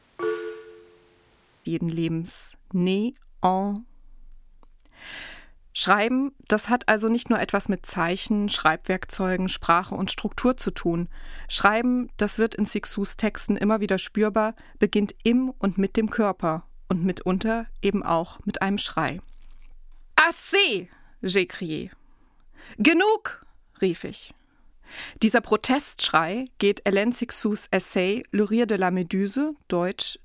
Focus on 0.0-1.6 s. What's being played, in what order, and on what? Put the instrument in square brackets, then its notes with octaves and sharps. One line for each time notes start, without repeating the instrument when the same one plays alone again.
[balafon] F4 A4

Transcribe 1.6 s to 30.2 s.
jeden Lebens. Néant. Schreiben, das hat also nicht nur etwas mit Zeichen, Schreibwerkzeugen, Sprache und Struktur zu tun. Schreiben, das wird in Sixous Texten immer wieder spürbar, beginnt im und mit dem Körper und mitunter eben auch mit einem Schrei. Assez! j'ai crié. Genug! rief ich. Dieser Protestschrei geht Hélène Cixous Essay Le Rire de la Méduse, deutsch